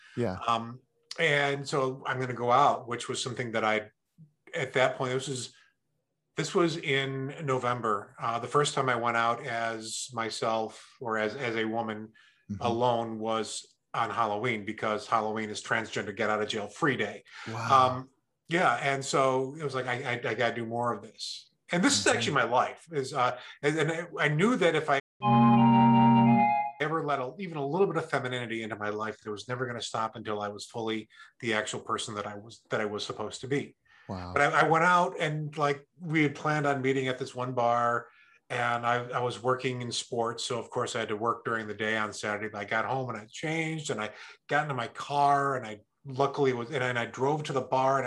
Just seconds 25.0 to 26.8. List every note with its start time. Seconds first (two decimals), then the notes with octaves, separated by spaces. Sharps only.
25.22 C3 G3 A#3 G#5 C6
25.57 G5 A#5
26.26 F5 G#5